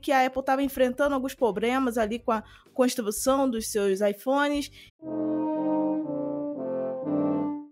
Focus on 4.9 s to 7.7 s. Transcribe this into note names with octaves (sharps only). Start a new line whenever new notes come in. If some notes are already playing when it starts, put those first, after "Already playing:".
F2 C3 F3 A3 D#4
D3 G3 C4
F2 D3 F3 C4 D4
C3 F3 A3 C4
G2 D#3 A3 C4 D4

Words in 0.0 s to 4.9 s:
que a Apple estava enfrentando alguns problemas ali com a construção dos seus iPhones